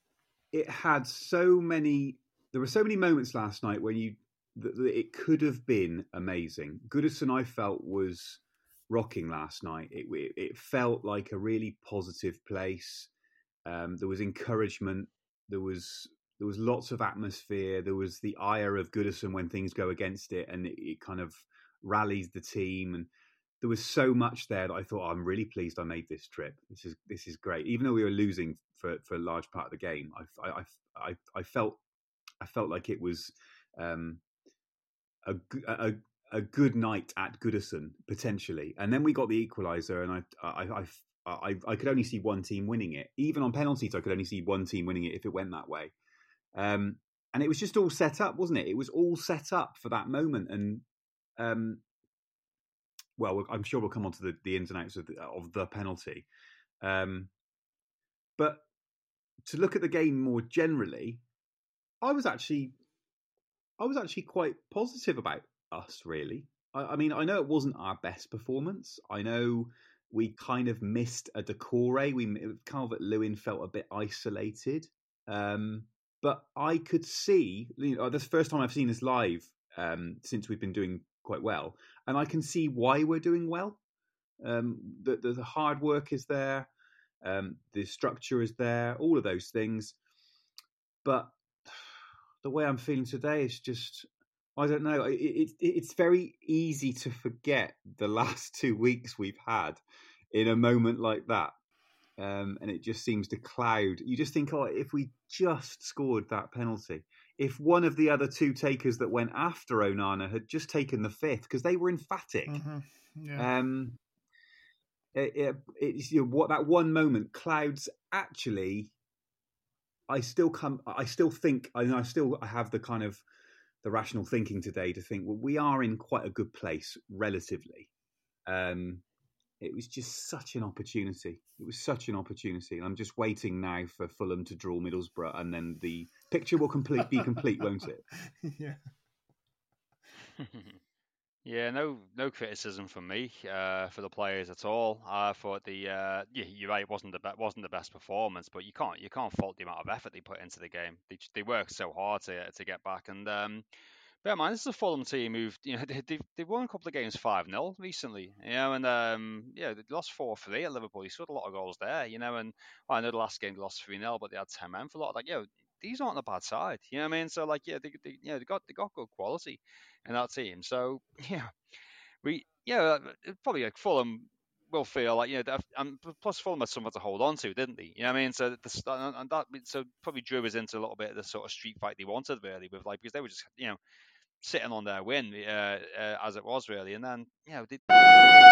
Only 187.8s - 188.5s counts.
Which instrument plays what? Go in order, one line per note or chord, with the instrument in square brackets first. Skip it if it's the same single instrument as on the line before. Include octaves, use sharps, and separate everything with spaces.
[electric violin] F#5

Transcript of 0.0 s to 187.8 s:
it had so many. There were so many moments last night when you that, that it could have been amazing. Goodison, I felt was rocking last night. It, it, felt like a really positive place. Um, there was encouragement. There was there was lots of atmosphere. There was the ire of Goodison when things go against it, and it, it kind of rallies the team. And there was so much there that I thought, oh, I'm really pleased I made this trip. This is this is great. Even though we were losing for, for a large part of the game, I I I, I felt I felt like it was um, a, a a good night at Goodison potentially, and then we got the equaliser, and I, I, I, I, I, could only see one team winning it. Even on penalties, I could only see one team winning it if it went that way. Um, and it was just all set up, wasn't it? It was all set up for that moment, and um, well, I'm sure we'll come on to the, the ins and outs of the, of the penalty. Um, but to look at the game more generally, I was actually, I was actually quite positive about us, really. I, I mean, I know it wasn't our best performance. I know we kind of missed a Doucouré. We Calvert Lewin felt a bit isolated. Um, but I could see, you know, this first time I've seen this live um, since we've been doing quite well, and I can see why we're doing well. Um, the, the, the hard work is there, um, the structure is there, all of those things. But the way I'm feeling today is just I don't know. It, it, it's very easy to forget the last two weeks we've had in a moment like that. Um, and it just seems to cloud. You just think, oh, if we just scored that penalty, if one of the other two takers that went after Onana had just taken the fifth, because they were emphatic. Mm-hmm. Yeah. Um, it, it, it's you know, what that one moment clouds actually. I still come. I still think. I, I still have the kind of the rational thinking today to think, well, we are in quite a good place relatively. Um, it was just such an opportunity. It was such an opportunity. And I'm just waiting now for Fulham to draw Middlesbrough, and then the picture will complete be complete, won't it? yeah. Yeah, no, no criticism from me uh, for the players at all. I thought the uh, yeah, you're right, it wasn't the be- wasn't the best performance, but you can't you can't fault the amount of effort they put into the game. They they worked so hard to to get back, and um, but yeah, man, this is a Fulham team who've you know they, they've won a couple of games five 0 recently, you know, and um, yeah, they lost four three at Liverpool. They scored a lot of goals there, you know, and well, I know the last game they lost three 0 but they had ten men for a lot. Like, you know, these aren't a bad side, you know what I mean? So like, yeah, they, they you know they got they got good quality in that team. So yeah we yeah probably like Fulham will feel like you know and plus Fulham had something to hold on to, didn't they? You know what I mean? So the, and that so probably drew us into a little bit of the sort of street fight they wanted really with like because they were just you know sitting on their win uh, uh, as it was really, and then you know they,